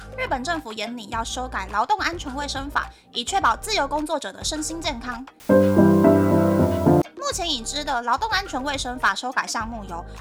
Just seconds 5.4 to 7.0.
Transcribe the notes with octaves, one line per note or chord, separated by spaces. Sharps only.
G2 C5
E3 G3
G2 E5
E3 G3
F2
D3 F3